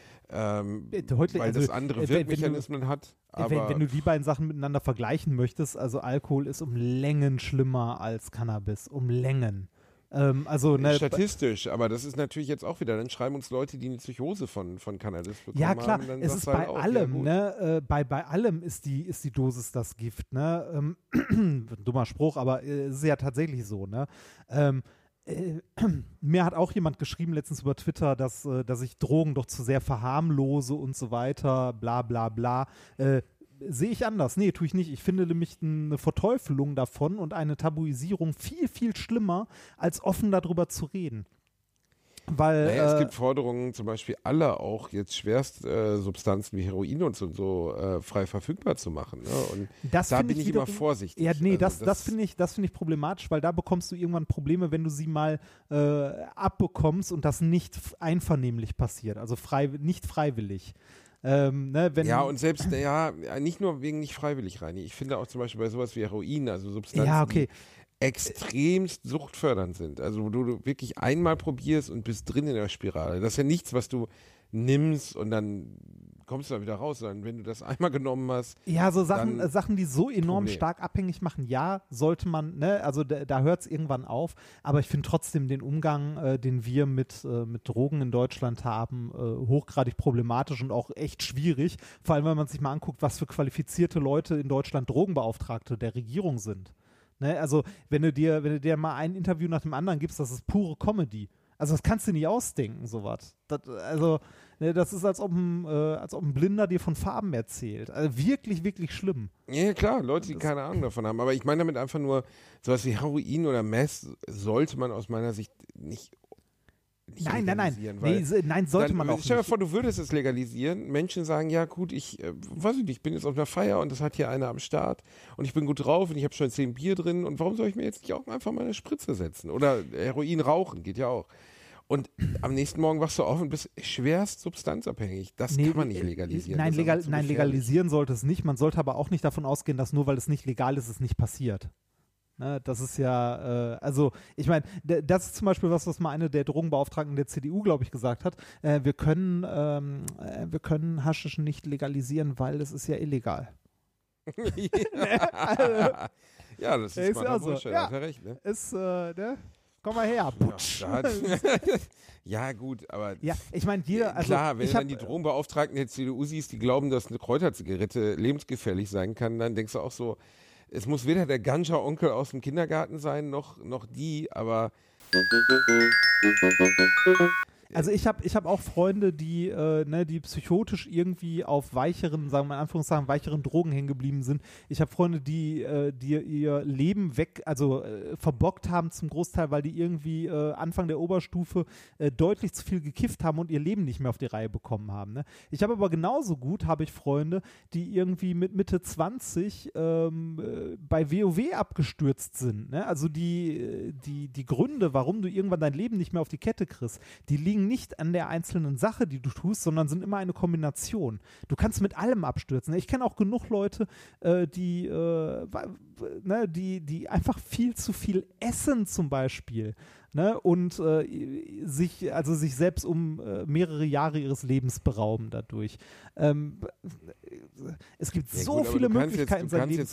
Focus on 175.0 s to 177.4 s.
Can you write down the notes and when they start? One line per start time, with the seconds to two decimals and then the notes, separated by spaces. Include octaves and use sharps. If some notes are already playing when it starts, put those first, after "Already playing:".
175.13 F#2 G#6
175.31 A#2 F#6
175.50 C3 F6
175.68 A#2 C7
175.80 A#6
175.92 G#6
176.03 A#6
176.23 G#2 D#7
176.37 D#7
176.42 F#2
176.51 D#7
176.60 F#2
176.65 C#7
176.78 F#2 F#6
176.97 D#6
177.06 F#3
177.15 F3 C#6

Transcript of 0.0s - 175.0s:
Ähm, Äh, heute- weil also, das andere äh, wenn- wenn du- Wirkmechanismen hat. Aber wenn, wenn du die beiden Sachen miteinander vergleichen möchtest, also Alkohol ist um Längen schlimmer als Cannabis, um Längen. Ähm, also ne, Statistisch, aber das ist natürlich jetzt auch wieder, dann schreiben uns Leute, die eine Psychose von, von Cannabis bekommen Ja klar, haben. dann es ist halt bei auch, ja, allem, ne? Äh, bei, bei allem ist die, ist die Dosis das Gift, ne? Ähm, dummer Spruch, aber äh, es ist ja tatsächlich so, ne? Ähm, äh, mir hat auch jemand geschrieben letztens über Twitter, dass, äh, dass ich Drogen doch zu sehr verharmlose und so weiter, bla bla bla. Äh, Sehe ich anders. Nee, tue ich nicht. Ich finde nämlich eine Verteufelung davon und eine Tabuisierung viel, viel schlimmer, als offen darüber zu reden. Weil, Naja, es äh, gibt Forderungen, zum Beispiel alle auch jetzt Schwerstsubstanzen äh, Substanzen wie Heroin und so, und so äh, frei verfügbar zu machen. Ne? Und Das da bin ich wiederum- immer vorsichtig. Ja, nee, Also das, das, finde ich, das finde ich problematisch, weil da bekommst du irgendwann Probleme, wenn du sie mal äh, abbekommst und das nicht einvernehmlich passiert, also frei, nicht freiwillig. Ähm, ne, wenn, ja, und selbst, ja, nicht nur wegen nicht freiwillig, Reini. Ich finde auch zum Beispiel bei sowas wie Heroin, also Substanzen, Ja, okay. Extremst suchtfördernd sind. Also wo du, wirklich einmal probierst und bist drin in der Spirale. Das ist ja nichts, was du nimmst und dann kommst du da wieder raus, sondern wenn du das einmal genommen hast, Ja, so Sachen, äh, Sachen, die so enorm Problem. stark abhängig machen, ja, sollte man, ne, also da, da hört es irgendwann auf, aber ich finde trotzdem den Umgang, äh, den wir mit, äh, mit Drogen in Deutschland haben, äh, hochgradig problematisch und auch echt schwierig, vor allem wenn man sich mal anguckt, was für qualifizierte Leute in Deutschland Drogenbeauftragte der Regierung sind. Ne, also wenn du dir, wenn du dir mal ein Interview nach dem anderen gibst, das ist pure Comedy. Also das kannst du nicht ausdenken, sowas. Das, also, ne, das ist, als ob, ein, äh, als ob ein Blinder dir von Farben erzählt. Also wirklich, wirklich schlimm. Ja, klar, Leute, die keine Ahnung davon haben. Aber ich meine damit einfach nur, sowas wie Heroin oder Meth sollte man aus meiner Sicht nicht. Nicht Nein, nein, nein. legalisieren, Nee, weil so- nein, sollte dann, man auch Stell dir nicht. vor, du würdest es legalisieren. Menschen sagen, ja gut, ich, äh, weiß ich nicht, ich bin jetzt auf einer Feier und das hat hier einer am Start und ich bin gut drauf und ich habe schon zehn Bier drin und warum soll ich mir jetzt nicht auch einfach mal eine Spritze setzen? Oder Heroin rauchen, geht ja auch. Und am nächsten Morgen wachst du auf und bist schwerst substanzabhängig. Das Nee, kann man nicht äh, legalisieren. Nein, legal, nein legalisieren sollte es nicht. Man sollte aber auch nicht davon ausgehen, dass nur weil es nicht legal ist, es nicht passiert. Ne, das ist ja, äh, also ich meine, das ist zum Beispiel was, was mal eine der Drogenbeauftragten der CDU, glaube ich, gesagt hat. Äh, wir können, ähm, äh, wir können Haschisch nicht legalisieren, weil es ist ja illegal. ja, das ist, Ist smarter ja so. Bullshit, Ja. hat er recht, ne? Ist, äh, ne? Komm mal her. Putsch. Ja, ja gut, aber Ja, ich meine, jeder, also klar, wenn du hab, dann die Drogenbeauftragten der CDU siehst, die glauben, dass eine Kräuterzigarette lebensgefährlich sein kann, dann denkst du auch so, es muss weder der Ganja-Onkel aus dem Kindergarten sein, noch, noch die, aber